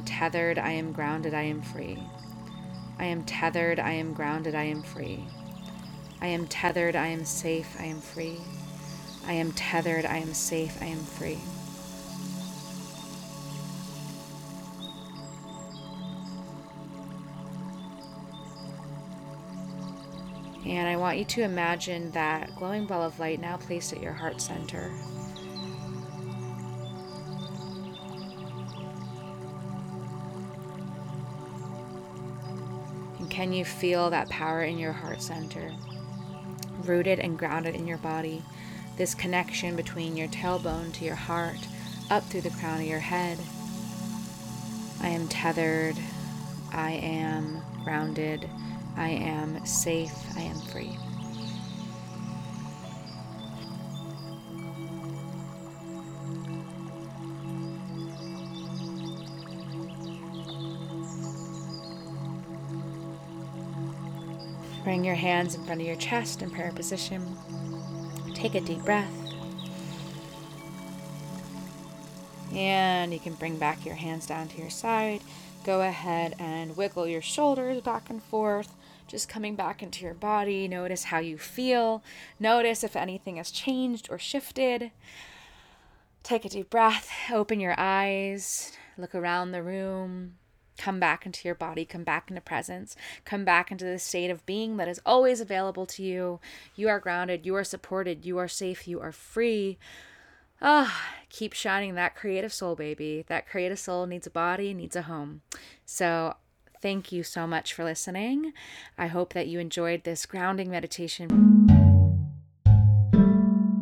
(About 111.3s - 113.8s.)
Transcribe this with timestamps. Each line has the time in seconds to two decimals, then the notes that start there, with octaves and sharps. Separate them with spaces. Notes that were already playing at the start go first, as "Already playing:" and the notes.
Already playing: G#3 A#3
111.68 F#2 D3
112.65 G#2
113.13 G3 A3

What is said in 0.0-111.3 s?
tethered, I am grounded, I am free. I am tethered, I am grounded, I am free. I am tethered, I am safe, I am free. I am tethered, I am safe, I am free. And I want you to imagine that glowing ball of light now placed at your heart center. And can you feel that power in your heart center? Rooted and grounded in your body. This connection between your tailbone to your heart, up through the crown of your head. I am tethered. I am grounded. I am safe. I am free. Bring your hands in front of your chest in prayer position. Take a deep breath. And you can bring back your hands down to your side. Go ahead and wiggle your shoulders back and forth just coming back into your body. Notice how you feel. Notice if anything has changed or shifted. Take a deep breath, open your eyes, look around the room, come back into your body, come back into presence, come back into the state of being that is always available to you. You are grounded, you are supported, you are safe, you are free. Ah, oh, keep shining that creative soul, baby. That creative soul needs a body, needs a home. So Thank you so much for listening. I hope that you enjoyed this grounding meditation